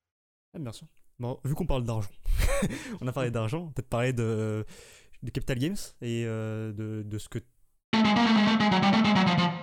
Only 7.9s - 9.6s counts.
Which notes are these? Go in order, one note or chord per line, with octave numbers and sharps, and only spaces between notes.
A3
G#3
A#3
A3
G#3
A3
G#3
F#3
G3
A3
G#3
F#3
F3
F3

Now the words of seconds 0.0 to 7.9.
Ah, bien sûr. Bon, vu qu'on parle d'argent, on a parlé d'argent, peut-être parler de, de Capital Games et de, de, ce que